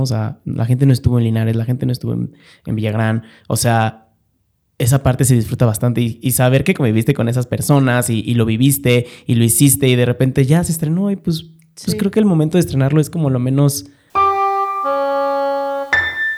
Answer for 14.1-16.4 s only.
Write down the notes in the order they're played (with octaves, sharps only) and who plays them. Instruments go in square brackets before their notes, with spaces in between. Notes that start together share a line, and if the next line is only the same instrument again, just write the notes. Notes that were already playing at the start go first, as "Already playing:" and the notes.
[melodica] G4 [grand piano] D6
[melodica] C#4
[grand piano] A6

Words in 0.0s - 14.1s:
O sea, la gente no estuvo en Linares, la gente no estuvo en, Villagrán, o sea, esa parte se disfruta bastante y, saber que conviviste con esas personas y, lo viviste y lo hiciste y de repente ya se estrenó y pues, pues creo que el momento de estrenarlo es como lo menos,